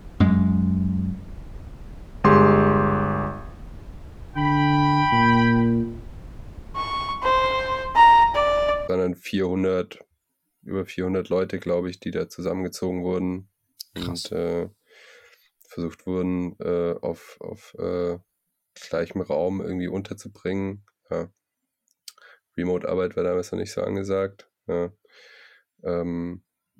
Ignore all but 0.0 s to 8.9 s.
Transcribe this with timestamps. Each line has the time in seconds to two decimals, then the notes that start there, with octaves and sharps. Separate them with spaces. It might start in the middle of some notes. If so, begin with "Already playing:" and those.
0.20 F#2 G#3
2.24 G1 G#3 G4 C6
4.36 D3 G5 B5
5.12 A#2
6.76 C#6
7.23 C5
7.95 A#5
8.34 D5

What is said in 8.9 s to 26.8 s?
waren dann 400, über 400 Leute, glaube ich, die da zusammengezogen wurden Krass. und äh, versucht wurden, äh, auf, auf äh, gleichem Raum irgendwie unterzubringen. Ja. Remote-Arbeit war damals noch nicht so angesagt. Ja. Ähm,